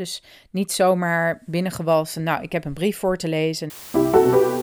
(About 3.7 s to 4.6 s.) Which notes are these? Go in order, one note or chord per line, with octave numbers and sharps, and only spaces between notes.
C2 E4 G4
F#4 A4
B2
G4 B4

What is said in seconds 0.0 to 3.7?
Dus niet zomaar binnengewalsen. Nou, ik heb een brief voor te lezen.